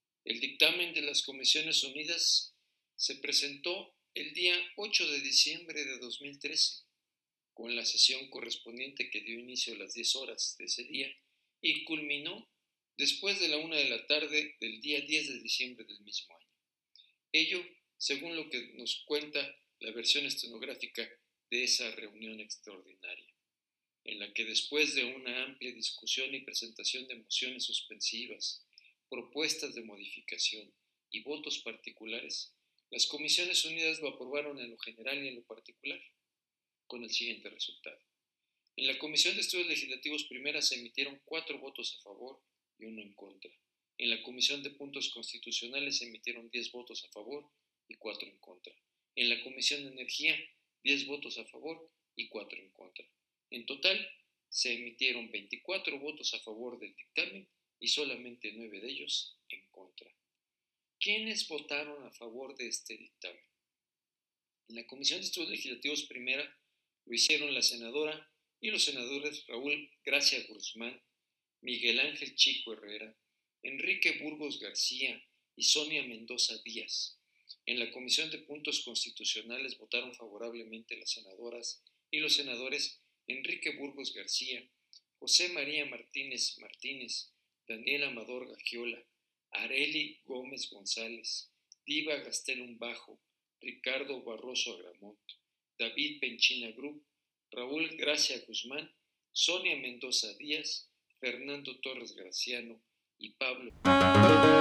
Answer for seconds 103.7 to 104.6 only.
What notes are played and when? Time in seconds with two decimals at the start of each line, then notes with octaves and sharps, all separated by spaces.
103.85 F#2 C#4
104.01 F#2
104.15 G#2
104.23 F#3
104.29 D#3
104.43 D#3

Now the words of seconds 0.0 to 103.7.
El dictamen de las Comisiones Unidas se presentó el día 8 de diciembre de 2013 con la sesión correspondiente que dio inicio a las 10 horas de ese día y culminó después de la una de la tarde del día 10 de diciembre del mismo año. Ello según lo que nos cuenta la versión estenográfica de esa reunión extraordinaria, en la que después de una amplia discusión y presentación de mociones suspensivas, propuestas de modificación y votos particulares, las Comisiones Unidas lo aprobaron en lo general y en lo particular, con el siguiente resultado. En la Comisión de Estudios Legislativos Primera se emitieron cuatro votos a favor y uno en contra. En la Comisión de Puntos Constitucionales se emitieron diez votos a favor y cuatro en contra. En la Comisión de Energía, diez votos a favor y cuatro en contra. En total, se emitieron 24 votos a favor del dictamen y solamente nueve de ellos en contra. ¿Quiénes votaron a favor de este dictamen? En la Comisión de Estudios Legislativos Primera lo hicieron la senadora y los senadores Raúl Gracia Guzmán, Miguel Ángel Chico Herrera, Enrique Burgos García y Sonia Mendoza Díaz. En la Comisión de Puntos Constitucionales votaron favorablemente las senadoras y los senadores Enrique Burgos García, José María Martínez Martínez, Daniel Amador Gagiola, Areli Gómez González, Diva Gastelum Bajo, Ricardo Barroso Agramont, David Penchina Group, Raúl Gracia Guzmán, Sonia Mendoza Díaz, Fernando Torres Graciano y Pablo